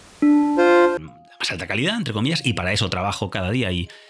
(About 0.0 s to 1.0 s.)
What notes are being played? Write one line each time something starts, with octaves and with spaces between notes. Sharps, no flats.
D4
F4 C5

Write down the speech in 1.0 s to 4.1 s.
más alta calidad, entre comillas, y para eso trabajo cada día y,